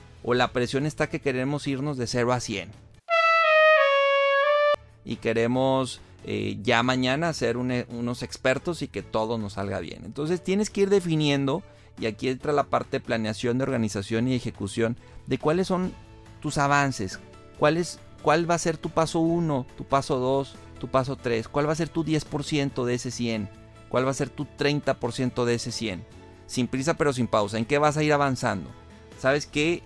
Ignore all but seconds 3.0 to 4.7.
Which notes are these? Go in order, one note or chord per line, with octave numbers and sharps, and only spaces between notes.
E5
D#5
C#5
D5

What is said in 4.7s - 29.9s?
y queremos eh, ya mañana ser unos expertos y que todo nos salga bien. Entonces tienes que ir definiendo, y aquí entra la parte de planeación, de organización y ejecución, de cuáles son tus avances, cuál, es, cuál va a ser tu paso 1, tu paso 2, tu paso 3, cuál va a ser tu 10% de ese 100, cuál va a ser tu 30% de ese 100 sin prisa pero sin pausa. ¿En qué vas a ir avanzando? ¿Sabes qué?